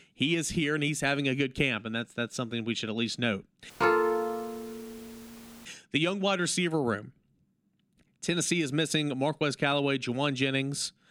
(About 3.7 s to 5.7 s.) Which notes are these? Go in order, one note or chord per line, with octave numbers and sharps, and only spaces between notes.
A#3 F4 A4